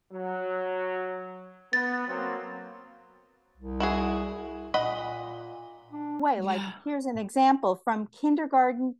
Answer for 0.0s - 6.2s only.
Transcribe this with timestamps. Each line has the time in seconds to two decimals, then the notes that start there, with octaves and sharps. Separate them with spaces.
0.13 F#3
1.73 B3 A6
2.08 F#3 A#3 C4
3.57 C2
3.80 E4 F#4 G#4
4.74 A#2 D#5 F#5 B5
5.92 D4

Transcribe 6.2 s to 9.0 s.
way yeah. like here's an example. From kindergarten